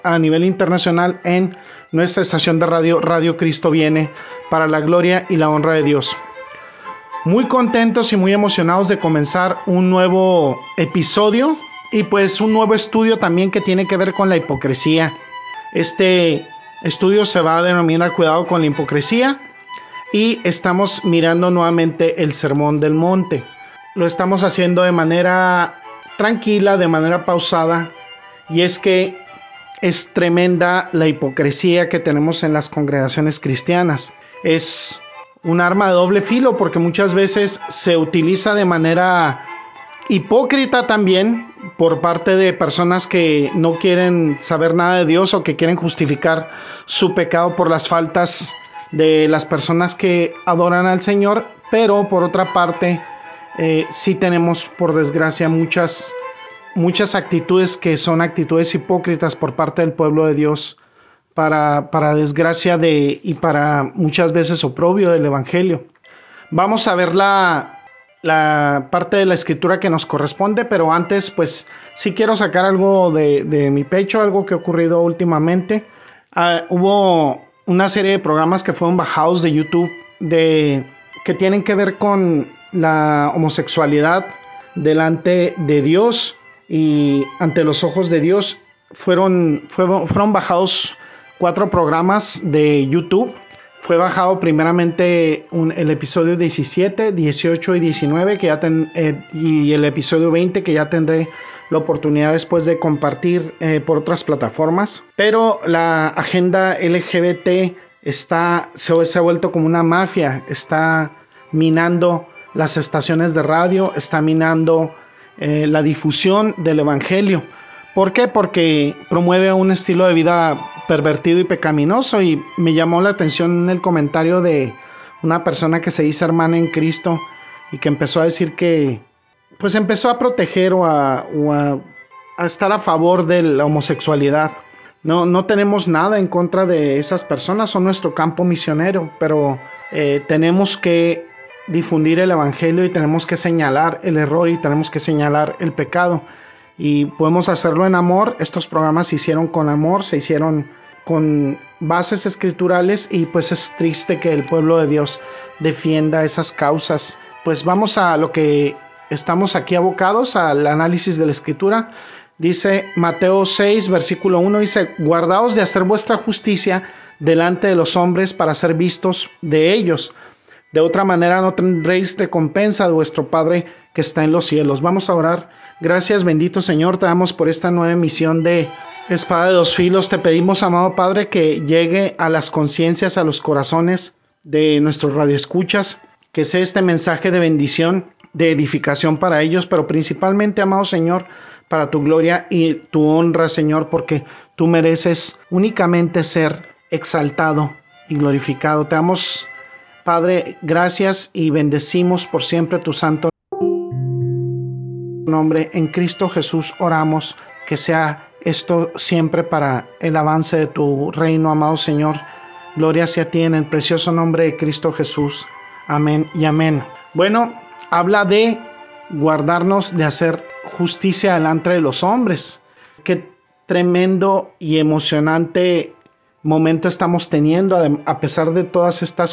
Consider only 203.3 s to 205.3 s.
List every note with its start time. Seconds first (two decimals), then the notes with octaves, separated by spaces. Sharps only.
203.52 G4
203.61 G3 F4
203.91 C3
204.21 C3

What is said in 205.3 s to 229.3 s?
nombre. En Cristo Jesús oramos que sea esto siempre para el avance de tu reino, amado Señor. Gloria sea a ti en el precioso nombre de Cristo Jesús. Amén y amén. Bueno, habla de guardarnos de hacer justicia delante de los hombres. Qué tremendo y emocionante momento estamos teniendo a pesar de todas estas